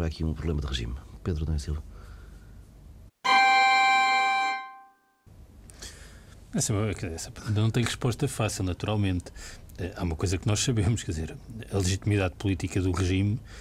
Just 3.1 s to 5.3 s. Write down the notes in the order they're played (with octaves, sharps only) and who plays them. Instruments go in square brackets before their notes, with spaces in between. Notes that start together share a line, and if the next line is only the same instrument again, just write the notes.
[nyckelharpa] G5 C6